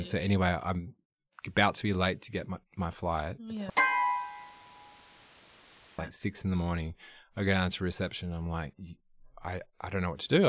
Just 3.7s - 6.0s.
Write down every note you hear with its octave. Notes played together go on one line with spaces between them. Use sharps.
G#5 B5 C6 G6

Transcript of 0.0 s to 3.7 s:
So anyway, I'm about to be late to get my, my flight. It's yeah.